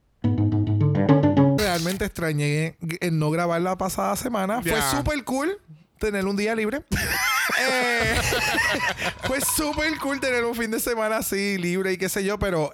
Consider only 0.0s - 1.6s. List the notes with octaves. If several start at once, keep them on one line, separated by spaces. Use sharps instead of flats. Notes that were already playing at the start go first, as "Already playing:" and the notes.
G#2 B3
G#2
G#2
G#2
D3
G2
D3 C#4
G2 D4
C#3 C#4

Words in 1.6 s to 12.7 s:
Realmente extrañé en no grabar la pasada semana. Ya. Fue súper cool tener un día libre. Eh, fue súper cool tener un fin de semana así libre y qué sé yo, pero